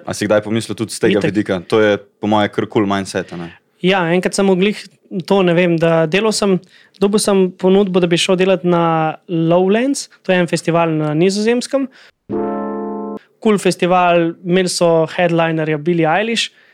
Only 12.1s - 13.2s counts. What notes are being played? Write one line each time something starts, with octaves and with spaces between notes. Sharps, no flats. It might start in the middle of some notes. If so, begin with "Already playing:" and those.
G#3 C#4 D#4 F4 A4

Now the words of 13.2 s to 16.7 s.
kul cool festival, imeli so headlinerja Billy Eilish.